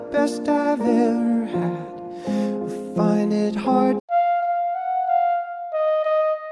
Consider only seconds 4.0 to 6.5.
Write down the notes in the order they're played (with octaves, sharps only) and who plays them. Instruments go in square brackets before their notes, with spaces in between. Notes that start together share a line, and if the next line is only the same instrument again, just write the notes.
[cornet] F5
F5
F#5
F5
D#5
D#5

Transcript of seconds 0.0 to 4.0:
best i've ever had. I find it hard